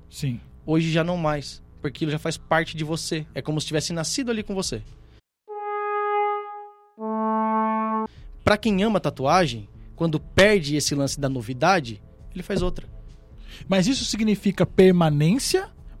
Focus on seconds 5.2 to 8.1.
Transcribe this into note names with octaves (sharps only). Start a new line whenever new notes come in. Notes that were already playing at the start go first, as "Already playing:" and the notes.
G#4
A3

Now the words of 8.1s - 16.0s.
Pra quem ama tatuagem, quando perde esse lance da novidade, ele faz outra. Mas isso significa permanência?